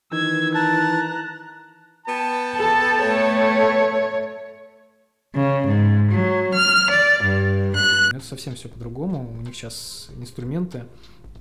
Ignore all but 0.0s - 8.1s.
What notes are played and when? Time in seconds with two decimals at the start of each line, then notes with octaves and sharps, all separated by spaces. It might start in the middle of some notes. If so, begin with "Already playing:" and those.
0.13 D#3 E3 E6 G#6
0.55 A5 A#5 F#6
2.06 B3 G5 A5
2.56 A4
3.04 A3 C#5
5.34 C#3
5.66 G#2
6.10 F#3
6.53 F6
6.89 D5
7.22 G2
7.75 F#6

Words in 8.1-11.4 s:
но это совсем все по-другому. У них сейчас инструменты